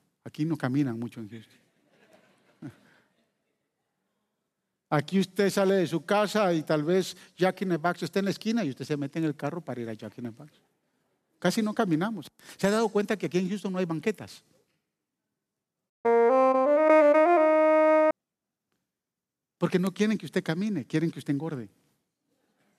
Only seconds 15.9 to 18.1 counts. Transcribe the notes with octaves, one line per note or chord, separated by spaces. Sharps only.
A#3
C4
C4
D4
D#4
D#4
D4
D#4
F4
D#4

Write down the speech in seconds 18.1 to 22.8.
Porque no quieren que usted camine, quieren que usted engorde.